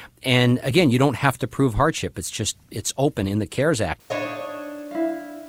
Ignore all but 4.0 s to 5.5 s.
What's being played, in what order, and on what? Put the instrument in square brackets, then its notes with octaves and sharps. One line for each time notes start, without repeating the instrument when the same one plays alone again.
[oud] D4 C#5 D#5
[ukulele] D#4
E4 F5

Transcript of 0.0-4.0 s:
And again, you don't have to prove hardship. It's just, it's open in the CARES Act.